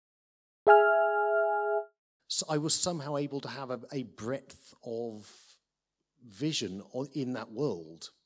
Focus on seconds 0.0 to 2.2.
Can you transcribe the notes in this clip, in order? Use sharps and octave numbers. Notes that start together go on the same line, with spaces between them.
G#4 E5 G#5 F6